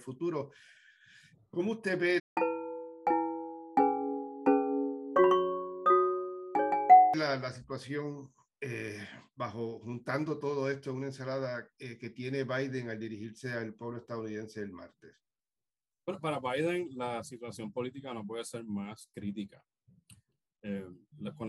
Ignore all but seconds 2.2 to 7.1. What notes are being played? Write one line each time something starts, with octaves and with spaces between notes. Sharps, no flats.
E4 B4 A5
E4 B4 G#5
C#4 G#4 B4 G#5
C#4 G#4 B4 A5
F#4 C#5 C#6
B5
C#6
F#4 C#5 D#6
D#4 G#4 C#5 G#5
G#5
F#5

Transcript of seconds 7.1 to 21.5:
la, la situación eh, bajo juntando todo esto en una ensalada eh, que tiene Biden al dirigirse al pueblo estadounidense el martes? Bueno, para Biden la situación política no puede ser más crítica. Eh, con